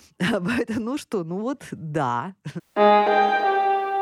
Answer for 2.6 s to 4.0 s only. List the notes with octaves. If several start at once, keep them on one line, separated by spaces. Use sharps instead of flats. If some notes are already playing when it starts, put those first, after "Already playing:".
G#3
G5
G4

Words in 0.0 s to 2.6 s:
Поэтому, ну что, ну вот да,